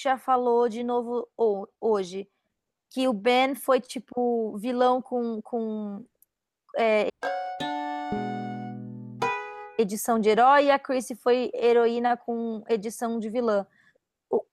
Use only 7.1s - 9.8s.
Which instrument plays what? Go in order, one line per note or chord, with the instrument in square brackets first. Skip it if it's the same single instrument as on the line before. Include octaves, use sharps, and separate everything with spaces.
[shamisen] C5 C#5 F5 [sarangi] F#5
[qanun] D4 [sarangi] F#5
[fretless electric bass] B2 G#3
[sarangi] G#4 [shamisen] A#4 G5 B5 [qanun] B4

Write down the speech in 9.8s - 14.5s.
edição de herói e a Chrissy foi heroína com edição de vilã.